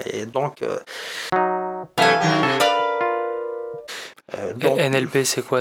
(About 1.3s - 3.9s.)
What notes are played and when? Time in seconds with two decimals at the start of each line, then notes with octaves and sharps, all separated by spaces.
1.32 F#3 D#4
1.98 C3 E3 F#3 A3 E5 F5 G#5
2.20 D#3 F#3 G4
2.43 C3 A4
2.60 A#4 B4 D5 F5
3.01 F4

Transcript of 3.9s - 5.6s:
donc NLP, c'est quoi?